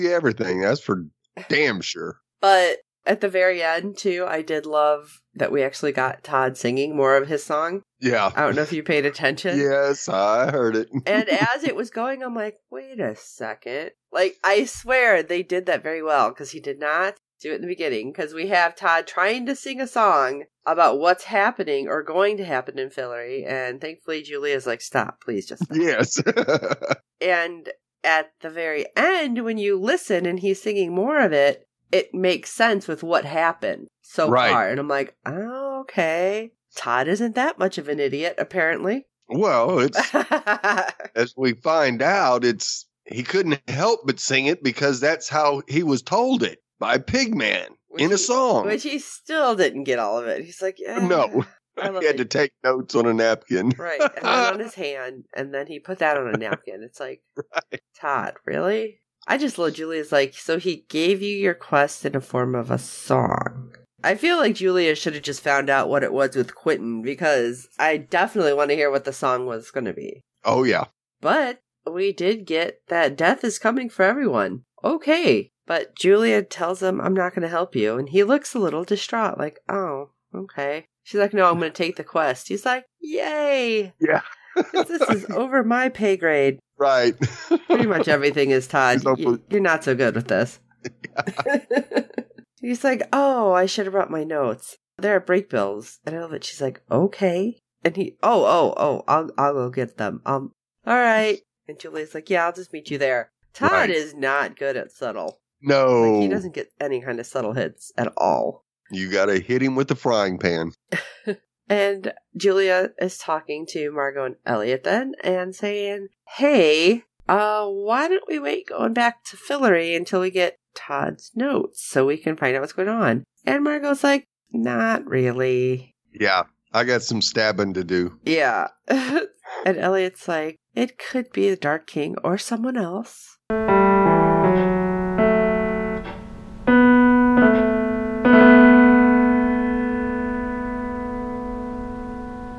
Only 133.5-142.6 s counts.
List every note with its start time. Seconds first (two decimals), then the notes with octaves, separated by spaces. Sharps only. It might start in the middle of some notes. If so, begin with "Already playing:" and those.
Already playing: A3
133.68 G3
134.06 E3
134.44 F#3
135.18 A3
136.67 B3
137.37 B3
137.42 A3
138.25 B3
138.33 A3
138.41 B3